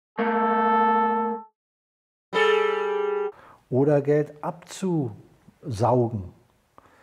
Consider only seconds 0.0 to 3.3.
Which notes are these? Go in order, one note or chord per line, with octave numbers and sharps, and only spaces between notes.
A3 A#3 A4
G3 G#4 A4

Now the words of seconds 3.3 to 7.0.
oder Geld abzusaugen.